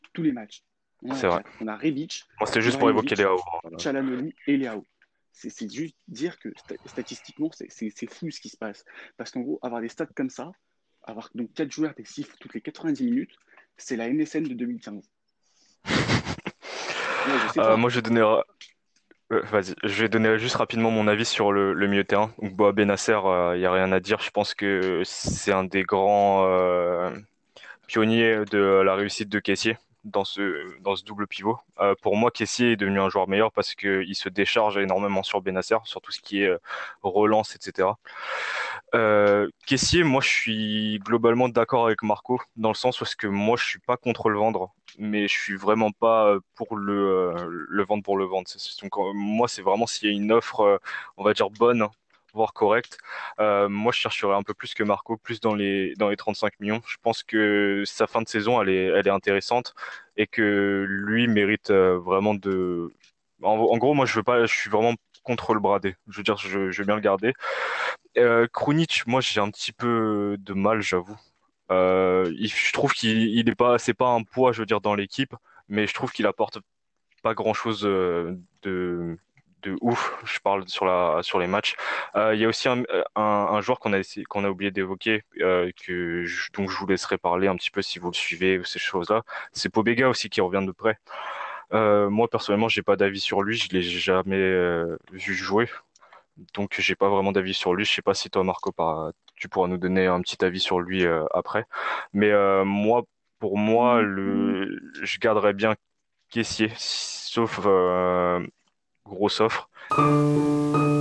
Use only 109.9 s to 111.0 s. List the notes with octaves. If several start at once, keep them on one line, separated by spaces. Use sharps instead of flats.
D#6
D3 D6
D3
D3 D#6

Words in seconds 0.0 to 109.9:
tous les matchs. C'est vrai. On a Rebic. Moi, c'était juste pour évoquer Léao. Chalanoli et Léao. C'est juste dire que statistiquement, c'est fou ce qui se passe. Parce qu'en gros, avoir des stats comme ça, avoir donc 4 joueurs des chiffres toutes les 90 minutes, c'est la NSN de 2015. Euh, moi, je vais donner. Euh, vas-y, je vais donner juste rapidement mon avis sur le, milieu de terrain. Donc, Boa Benasser, il euh, n'y a rien à dire. Je pense que c'est un des grands pionniers de la réussite de Caissier dans ce, dans ce double pivot. Euh, pour moi, Kessier est devenu un joueur meilleur parce qu'il se décharge énormément sur Benasser, sur tout ce qui est euh, relance, etc. Euh, Kessier, moi, je suis globalement d'accord avec Marco dans le sens où que moi, je suis pas contre le vendre, mais je suis vraiment pas pour le, le vendre pour le vendre. Donc, moi, c'est vraiment s'il y a une offre, on va dire bonne voire correct. Euh, moi, je chercherais un peu plus que Marco, plus dans les dans les 35 millions. Je pense que sa fin de saison, elle est elle est intéressante et que lui mérite euh, vraiment de. En, gros, moi, je veux pas, je suis vraiment contre le bradé. Je veux dire, je, je veux bien le garder. Euh, moi, j'ai un petit peu de mal, j'avoue. Euh, je trouve qu'il il est pas, c'est pas un poids, je veux dire, dans l'équipe, mais je trouve qu'il apporte pas grand chose de ouf. Je parle sur la sur les matchs. Euh, il y a aussi un, joueur qu'on a qu'on a oublié d'évoquer euh, que je, donc je vous laisserai parler un petit peu si vous le suivez ces choses-là. C'est Pobega aussi qui revient de près. Euh, moi personnellement, j'ai pas d'avis sur lui. Je l'ai jamais vu jouer, donc j'ai pas vraiment d'avis sur lui. Je sais pas si toi Marco, tu pourras nous donner un petit avis sur lui après. Mais moi, pour moi, le, je garderais bien Caissier, sauf grosse offre.